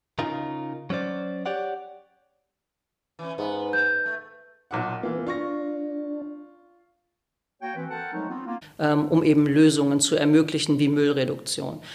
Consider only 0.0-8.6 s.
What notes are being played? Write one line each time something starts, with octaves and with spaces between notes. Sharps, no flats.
C#3 D#4 F4 A#4
F#3 C#4 C5 D5
G4 C#5 D5 F#5
E3 C#4
G#2 B3
G6
A3
B1 A#2 F#5
E3 A#3 B3 F4
D4 F4 C#6 A#6
A#3 F#4 C#5 G5
E3 C4 B4
C4 A4 A#4 F#5 G5 A5
F3 F#3 G#3 A3 D#4
B3 C4 F4
A#3 F4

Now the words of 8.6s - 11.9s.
ähm, um eben Lösungen zu ermöglichen wie Müllreduktion.